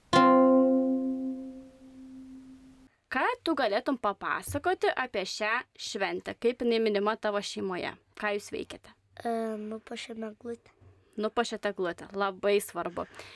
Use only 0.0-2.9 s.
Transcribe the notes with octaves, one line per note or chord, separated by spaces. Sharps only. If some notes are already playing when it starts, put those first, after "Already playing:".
C4 F4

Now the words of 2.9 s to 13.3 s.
ką tu galėtum papasakoti apie šią šventę, kaip jinai minima tavo šeimoje, ką jūs veikiate? E, Nupašėme glutę nupašėte glutę. Labai svarbu.